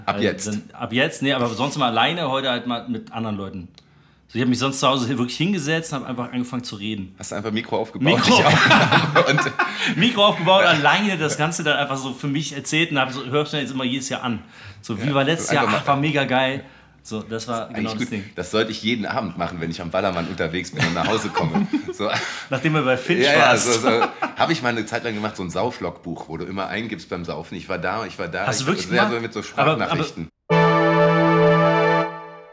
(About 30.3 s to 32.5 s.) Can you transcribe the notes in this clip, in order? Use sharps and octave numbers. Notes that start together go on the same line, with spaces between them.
E3 A4 D5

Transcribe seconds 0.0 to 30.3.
Ab Also, jetzt? dann- ab jetzt, nee, aber sonst immer alleine, heute halt mal mit anderen Leuten. Ich habe mich sonst zu Hause wirklich hingesetzt und habe einfach angefangen zu reden. Hast du einfach Mikro aufgebaut? Mikro. und Mikro aufgebaut, alleine das Ganze dann einfach so für mich erzählt und habe so, hörst du jetzt immer jedes Jahr an. So, wie Ja, war letztes Jahr? Ach, war mega geil. So, das war genau eigentlich das gut. Ding. Das sollte ich jeden Abend machen, wenn ich am Ballermann unterwegs bin und nach Hause komme. So. Nachdem wir bei Finch Ja, ja, waren. so, so. habe ich mal eine Zeit lang gemacht, so ein Sauflogbuch, wo du immer eingibst beim Saufen. Ich war da, ich war da. Hast du ich, wirklich sehr, gemacht? so mit so aber, aber Sprachnachrichten.